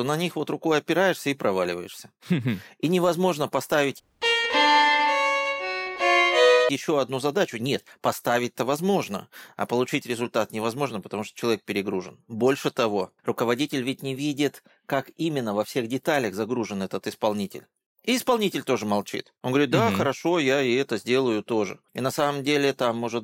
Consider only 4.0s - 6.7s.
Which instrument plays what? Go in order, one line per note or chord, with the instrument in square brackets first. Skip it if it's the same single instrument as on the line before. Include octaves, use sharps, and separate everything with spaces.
[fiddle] A#4
D4 C5
C#5
F#4
F4 C#5
B4 D#5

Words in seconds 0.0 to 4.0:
на них вот рукой опираешься и проваливаешься. И невозможно поставить